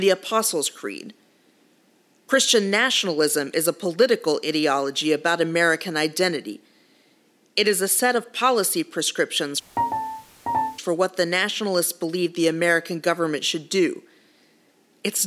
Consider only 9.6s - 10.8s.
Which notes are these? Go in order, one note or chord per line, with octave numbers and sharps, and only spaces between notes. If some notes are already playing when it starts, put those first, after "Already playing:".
A#5
A5
A#5
A5